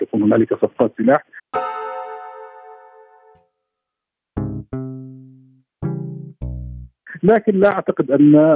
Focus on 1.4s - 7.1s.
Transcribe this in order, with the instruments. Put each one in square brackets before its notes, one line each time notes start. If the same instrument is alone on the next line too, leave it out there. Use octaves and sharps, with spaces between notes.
[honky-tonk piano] A4 C5 F#5 A#5 D#6 E6
[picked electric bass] C#2 G#2 C3
C3
C#3 E3 G3
B1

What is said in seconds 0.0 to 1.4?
تكون هنالك صفقات سلاح